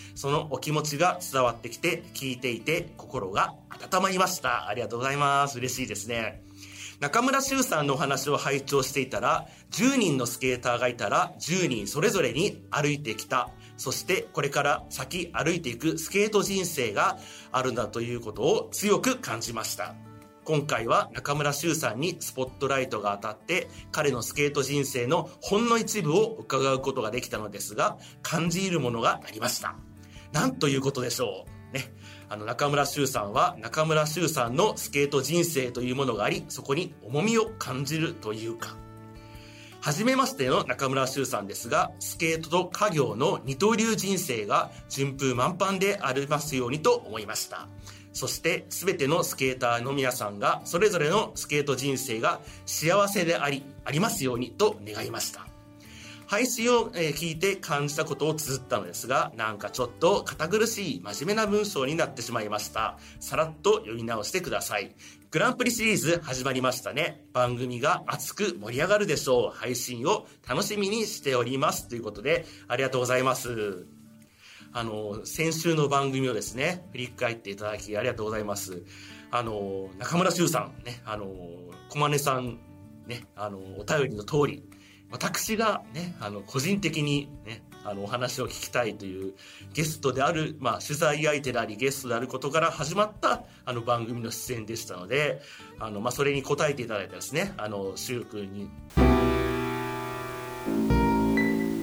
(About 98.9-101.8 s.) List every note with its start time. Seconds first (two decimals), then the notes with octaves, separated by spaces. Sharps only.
98.97 C2 B2 B3 E4 G4
100.67 A1
100.90 A#1 A#4
101.37 B6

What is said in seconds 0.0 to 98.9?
そのお気持ちが伝わってきて、聞いていて心が温まりました。ありがとうございます。嬉しいですね。中村修さんのお話を拝聴していたら、10人のスケーターがいたら、10人それぞれに歩いてきた。そしてこれから先歩いていくスケート人生があるんだということを強く感じました。今回は中村修さんにスポットライトが当たって彼のスケート人生のほんの一部を伺うことができたのですが感じるものがありました。なんということでしょう。ね。あの、中村修さんは、中村修さんのスケート人生というものがあり、そこに重みを感じるというか、はじめましての中村修さんですが、スケートと家業の二刀流人生が順風満帆でありますようにと思いました。そして、すべてのスケーターの皆さんが、それぞれのスケート人生が幸せであり、ありますようにと願いました。配信を聞いて感じたことを綴ったのですが、なんかちょっと堅苦しい真面目な文章になってしまいました。さらっと読み直してください。グランプリシリーズ始まりましたね。番組が熱く盛り上がるでしょう。配信を楽しみにしております。ということで、ありがとうございます。あの、先週の番組をですね、振り返っていただきありがとうございます。あの、中村修さん、ね、あの、小金さん、ね、あの、お便りの通り、私がね、あの、個人的にね、あの、お話を聞きたいというゲストである、まあ、取材相手でありゲストであることから始まった、あの、番組の出演でしたので、あの、まあ、それに答えていただいたですね、あの、修君に